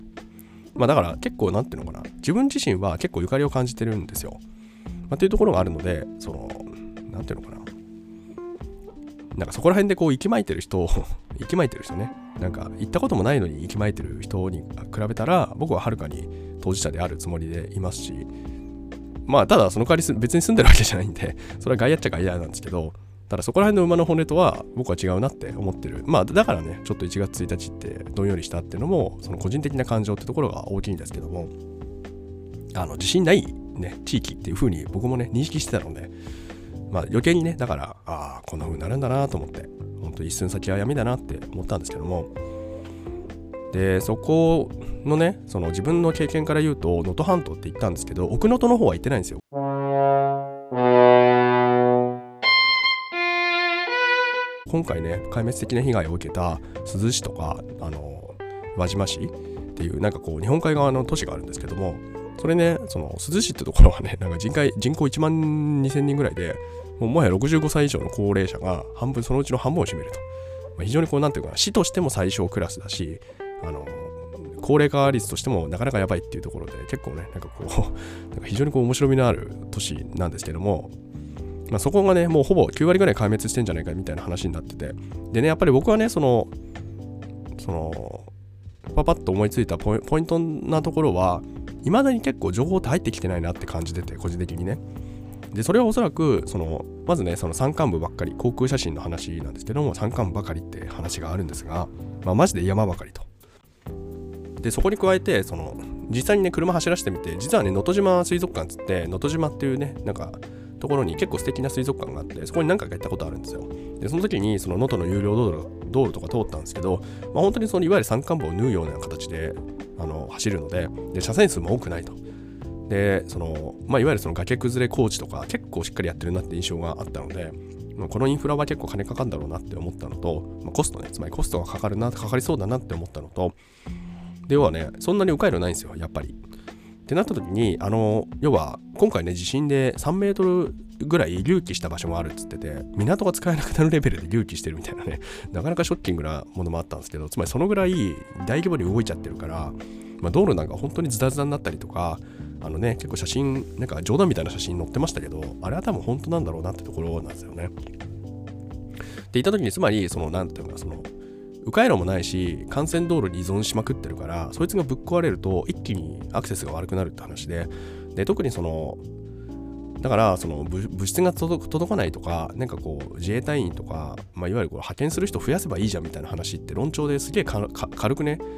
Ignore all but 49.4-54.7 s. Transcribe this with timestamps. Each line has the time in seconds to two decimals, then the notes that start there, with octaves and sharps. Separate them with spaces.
49.54 C#3
50.74 B2
52.43 C6
53.14 F4
53.90 B4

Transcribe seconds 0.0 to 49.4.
まあだから結構なんていうのかな、自分自身は結構ゆかりを感じてるんですよ。まあ、っていうところがあるので、その、なんていうのかな、なんかそこら辺でこう、息巻いてる人を息巻いてる人ね、なんか行ったこともないのに息巻いてる人に比べたら、僕ははるかに当事者であるつもりでいますし、まあ、ただその代わり別に住んでるわけじゃないんで、それは外野っちゃ外野なんですけど、ただそこら辺の馬の骨とは僕は違うなって思ってる。まあ、だからね、ちょっと1月1日ってどんよりしたっていうのも、その個人的な感情ってところが大きいんですけども、あの、自信ないね、地域っていう風に僕もね、認識してたので、まあ余計にね、だから、ああ、こんな風になるんだなと思って、本当一寸先は闇だなって思ったんですけども、でそこのねその自分の経験から言うと能登半島って言ったんですけど奥能登の方は行ってないんですよ。